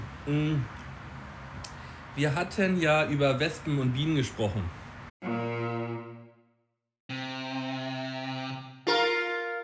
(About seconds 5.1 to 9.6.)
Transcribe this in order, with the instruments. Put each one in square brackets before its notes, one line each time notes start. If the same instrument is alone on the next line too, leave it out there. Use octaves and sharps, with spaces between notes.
[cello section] A#2
[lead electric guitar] C3
[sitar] F4 A#4